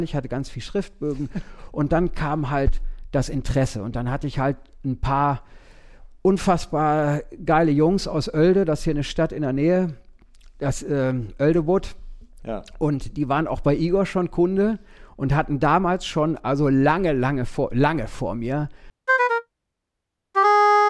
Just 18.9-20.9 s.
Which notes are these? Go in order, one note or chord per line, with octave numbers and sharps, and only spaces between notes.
C5
B4
A#4
G4
G#4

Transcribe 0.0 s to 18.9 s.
Ich hatte ganz viel Schriftbögen und dann kam halt das Interesse und dann hatte ich halt ein paar unfassbar geile Jungs aus Oelde, das ist hier eine Stadt in der Nähe, das ähm, Oeldewood Ja. und die waren auch bei Igor schon Kunde und hatten damals schon, also lange, lange vor, lange vor mir,